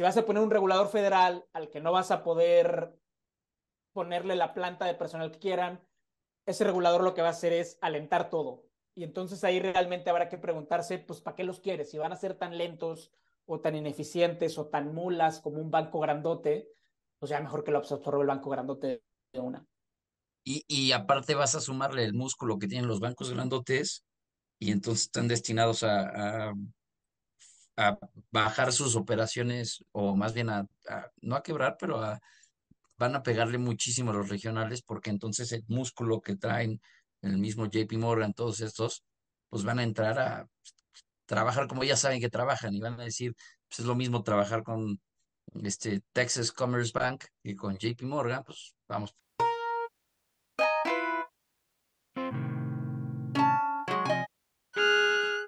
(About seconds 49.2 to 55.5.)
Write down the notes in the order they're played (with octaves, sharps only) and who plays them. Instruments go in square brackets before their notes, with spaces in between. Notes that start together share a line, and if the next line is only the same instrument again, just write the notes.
[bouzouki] A#4
[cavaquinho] D#5 G#5 A#5
E4 F4 B4
[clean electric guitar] C4 F4 C5
A2 C3 D#3
[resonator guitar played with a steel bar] C#4 A5
F#3 G#3
[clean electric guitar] C3 F3 [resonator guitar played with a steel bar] D#5 G#5
[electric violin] G#4 F6 [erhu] F#6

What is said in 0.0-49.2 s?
vas a poner un regulador federal al que no vas a poder ponerle la planta de personal que quieran, ese regulador lo que va a hacer es alentar todo. Y entonces ahí realmente habrá que preguntarse, pues, ¿para qué los quieres? Si van a ser tan lentos o tan ineficientes o tan mulas como un banco grandote, pues ya mejor que lo absorbe el banco grandote de una. Y, aparte vas a sumarle el músculo que tienen los bancos grandotes y entonces están destinados a, a, bajar sus operaciones o más bien a, no a quebrar, pero a, van a pegarle muchísimo a los regionales porque entonces el músculo que traen el mismo JP Morgan, todos estos, pues van a entrar a trabajar como ya saben que trabajan y van a decir, pues es lo mismo trabajar con este Texas Commerce Bank y con JP Morgan, pues vamos